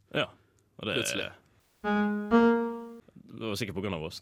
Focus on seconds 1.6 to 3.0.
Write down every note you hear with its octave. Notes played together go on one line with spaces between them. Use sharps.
G#3
A#3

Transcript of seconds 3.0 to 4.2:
det var sikkert pga. oss.